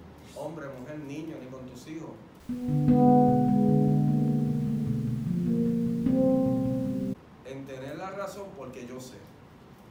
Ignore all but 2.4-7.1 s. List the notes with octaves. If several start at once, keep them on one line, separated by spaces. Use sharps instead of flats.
B3
D3
G#3 B3
G#3
B2
G#3
D3
D3
A#3
A#3
B2
A3
B2
B2
F3
A#3
A#3
C#3
G3 C4
G3
B2
B2
G3